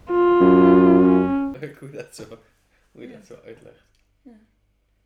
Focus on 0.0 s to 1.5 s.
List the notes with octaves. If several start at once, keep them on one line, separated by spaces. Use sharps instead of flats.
F4
F#2
C#4